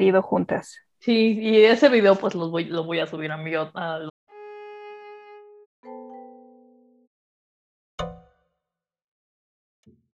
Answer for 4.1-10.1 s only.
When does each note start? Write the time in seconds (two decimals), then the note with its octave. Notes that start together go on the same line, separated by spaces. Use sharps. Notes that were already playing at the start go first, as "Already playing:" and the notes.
4.32 G#4
5.83 B3 A4 B4 C5 G5 A5
6.10 B4 G5
7.99 B4 C5 D5 D#5 F5 F#5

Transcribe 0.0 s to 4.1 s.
ido juntas. Sí, y ese video pues lo voy, lo voy a subir a mi, al